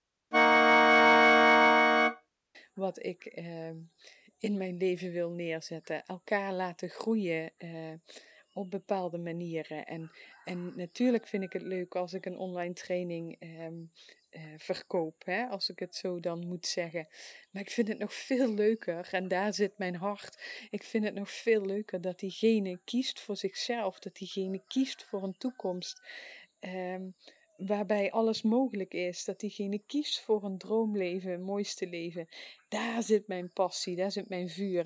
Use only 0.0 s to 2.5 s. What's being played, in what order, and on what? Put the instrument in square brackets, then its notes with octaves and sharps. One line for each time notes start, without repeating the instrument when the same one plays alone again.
[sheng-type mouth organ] A#3 D#4 F#5 C#6